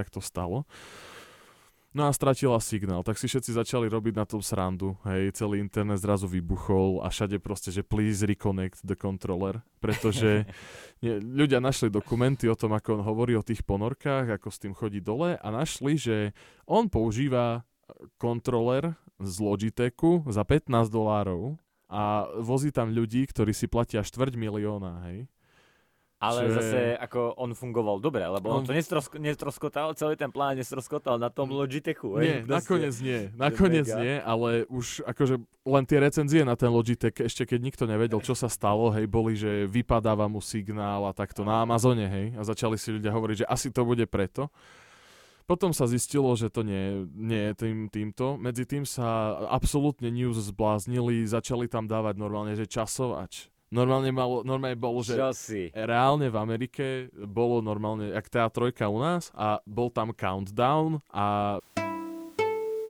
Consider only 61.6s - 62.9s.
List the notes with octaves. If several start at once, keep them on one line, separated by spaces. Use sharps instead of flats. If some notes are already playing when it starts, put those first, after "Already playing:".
E4
A4